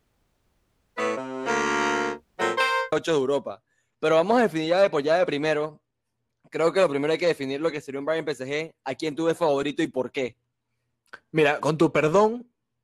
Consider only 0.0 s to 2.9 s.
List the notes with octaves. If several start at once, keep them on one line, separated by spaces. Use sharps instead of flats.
A2 A3 B3 E4 B4
C3
D2 A#3
A#2 F3 F#3 A3 C4
A#4 C5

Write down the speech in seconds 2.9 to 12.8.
ocho de Europa. Pero vamos a definir ya de por ya de primero. Creo que lo primero hay que definir lo que sería un Bayern PSG, a quién tuve favorito y por qué. Mira, con tu perdón,